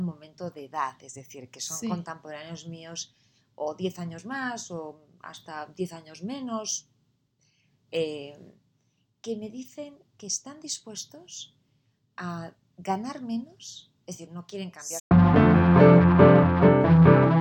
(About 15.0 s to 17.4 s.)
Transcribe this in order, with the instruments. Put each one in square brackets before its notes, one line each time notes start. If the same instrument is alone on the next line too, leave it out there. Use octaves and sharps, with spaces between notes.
[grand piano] G1 [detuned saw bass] F3
[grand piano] F2 D3 A3
F2
C3 G3 D4 A4
F2
C3 G3 D4 A4
F2
C3 G3 D4 A4
[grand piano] F2 [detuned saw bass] E3
[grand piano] C3 G3 D4 A4